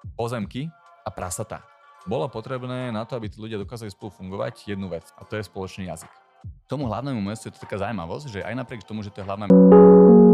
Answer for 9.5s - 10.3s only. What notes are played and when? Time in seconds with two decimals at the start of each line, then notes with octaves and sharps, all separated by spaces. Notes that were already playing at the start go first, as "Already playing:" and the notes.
Already playing: F#3 C#4 B4
9.72 G#4
10.08 A#3